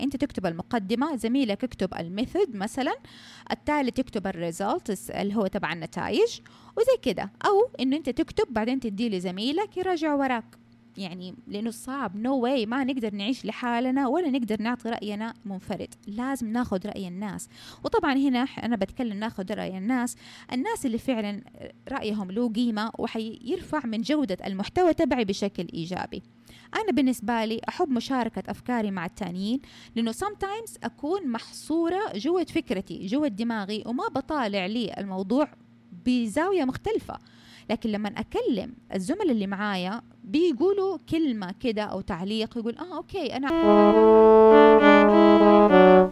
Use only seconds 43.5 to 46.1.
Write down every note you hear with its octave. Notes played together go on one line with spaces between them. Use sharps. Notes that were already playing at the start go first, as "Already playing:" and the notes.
Already playing: E4
G#3
A3
D4
G#3 D4
E4
G#3
F#3 D4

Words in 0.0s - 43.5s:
أنت تكتب المقدمة زميلك يكتب ال method مثلا التالي تكتب ال result اللي هو تبع النتائج وزي كده. أو إنه أنت تكتب بعدين تدي لزميلك يراجع وراك. يعني لأنه صعب. نو no واي ما نقدر نعيش لحالنا ولا نقدر نعطي رأينا منفرد. لازم ناخذ رأي الناس. وطبعا هنا أنا بتكلم ناخذ رأي الناس. الناس اللي فعلا رأيهم له قيمة وحيرفع من جودة المحتوى تبعي بشكل إيجابي. أنا بالنسبة لي أحب مشاركة أفكاري مع التانيين لأنه sometimes أكون محصورة جوة فكرتي جوة دماغي وما بطالع لي الموضوع بزاوية مختلفة. لكن لما أكلم الزملاء اللي معايا بيقولوا كلمة كده أو تعليق يقول آه okay أنا